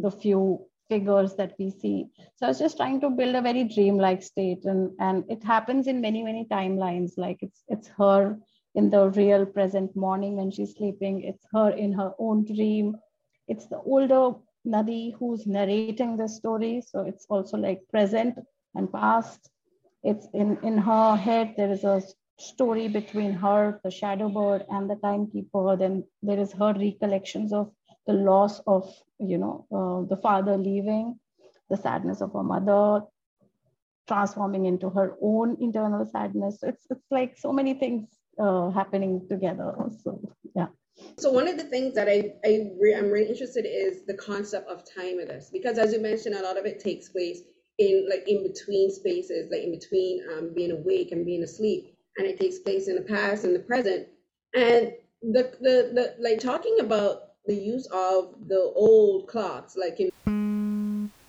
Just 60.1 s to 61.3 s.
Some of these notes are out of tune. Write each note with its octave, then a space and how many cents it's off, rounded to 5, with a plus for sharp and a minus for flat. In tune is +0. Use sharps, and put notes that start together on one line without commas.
G#3 +5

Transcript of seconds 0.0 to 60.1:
the few figures that we see. So I was just trying to build a very dreamlike state, and and it happens in many many timelines. Like it's it's her in the real present morning when she's sleeping. It's her in her own dream. It's the older Nadi who's narrating the story. So it's also like present and past. It's in in her head. There is a story between her, the shadow bird, and the timekeeper. Then there is her recollections of the loss of you know uh, the father leaving the sadness of her mother transforming into her own internal sadness. It's it's like so many things uh, happening together so yeah. So one of the things that I, I re- I'm really interested in is the concept of time in this because as you mentioned a lot of it takes place in like in between spaces like in between um, being awake and being asleep and it takes place in the past and the present. And the the, the like talking about the use of the old clocks, like you